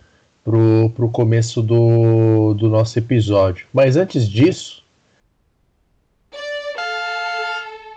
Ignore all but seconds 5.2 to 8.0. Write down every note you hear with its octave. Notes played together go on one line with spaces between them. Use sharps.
D5
A4 F5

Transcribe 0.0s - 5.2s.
para o começo do, do nosso episódio. Mas antes disso,